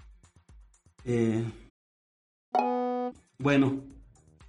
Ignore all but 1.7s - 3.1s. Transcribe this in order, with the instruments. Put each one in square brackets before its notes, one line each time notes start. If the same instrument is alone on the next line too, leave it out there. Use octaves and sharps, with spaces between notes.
[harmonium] B3 [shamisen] F#5 G#5